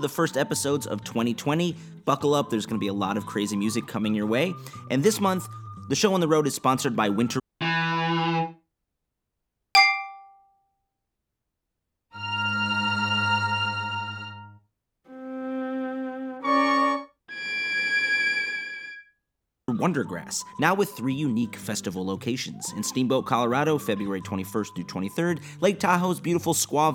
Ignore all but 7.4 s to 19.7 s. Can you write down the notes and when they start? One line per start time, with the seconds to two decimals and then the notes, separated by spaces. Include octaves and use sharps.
7.62 E3
9.75 G5 D6 C7
12.14 G#2 A#5 F6
15.10 C4
16.43 C#4 A#4 D5 A#5 C#6
17.34 G#6 D7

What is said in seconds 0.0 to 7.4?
the first episodes of 2020. Buckle up, there's going to be a lot of crazy music coming your way. And this month, the show on the road is sponsored by Winter